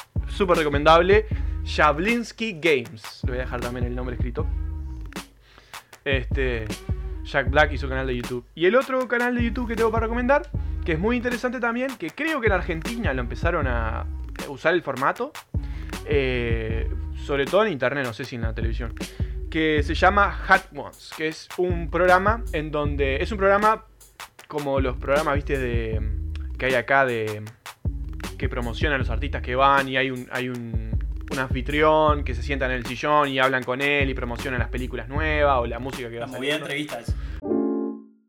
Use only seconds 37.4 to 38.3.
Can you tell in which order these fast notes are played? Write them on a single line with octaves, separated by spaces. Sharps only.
D4 G4 A3 F4 C#4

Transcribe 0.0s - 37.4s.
Súper recomendable. Jablinski Games. Le voy a dejar también el nombre escrito. Este. Jack Black y su canal de YouTube. Y el otro canal de YouTube que tengo para recomendar, que es muy interesante también, que creo que en Argentina lo empezaron a usar el formato, eh, sobre todo en internet, no sé si en la televisión, que se llama Hat Ones, que es un programa en donde es un programa como los programas, viste, de que hay acá de que promocionan a los artistas que van y hay un hay un, un anfitrión que se sienta en el sillón y hablan con él y promocionan las películas nuevas o la música que va de saliendo entrevistas.